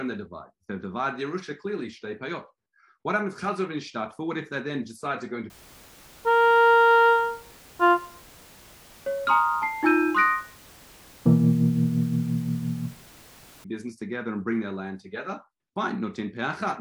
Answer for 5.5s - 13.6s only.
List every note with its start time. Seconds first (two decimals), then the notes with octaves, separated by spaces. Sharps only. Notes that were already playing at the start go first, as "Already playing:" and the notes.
6.27 A#4
7.81 F4
9.06 C#5
9.27 G#5 A#5 C6 D#6 F6
9.62 A5 C7
9.83 D#4 F4 G#5 E6 G6 D#7
10.15 C6 D#6 F#6 A#6 D7
11.26 B2 E3 A#3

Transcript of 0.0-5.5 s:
and they divide? If they divide Yerusha, clearly shtei payot. What happens Chazor Shtatfu? What if they then decide to go into